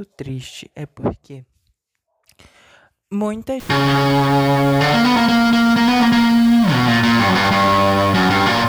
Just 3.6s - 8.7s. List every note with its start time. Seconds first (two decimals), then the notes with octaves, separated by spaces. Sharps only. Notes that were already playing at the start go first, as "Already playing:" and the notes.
3.70 C#3
4.81 D3
4.93 A#3
5.05 B3
5.17 A#3
5.28 A#3
5.53 A#3
5.76 A#3
5.89 B3
6.00 A#3
6.12 A#3
6.71 B2
6.87 A#2
7.03 A#2
7.19 G2
7.29 F#2
7.35 G2
7.51 G2
8.14 F#2
8.30 G2
8.46 A#2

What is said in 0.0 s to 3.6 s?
triste é porque muita